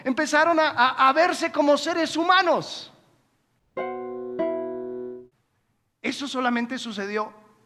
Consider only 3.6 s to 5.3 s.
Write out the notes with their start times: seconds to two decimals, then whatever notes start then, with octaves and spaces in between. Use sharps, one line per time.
3.77 B2 C5 F5 F#5
4.39 E4 F5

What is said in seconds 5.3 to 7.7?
Eso solamente sucedió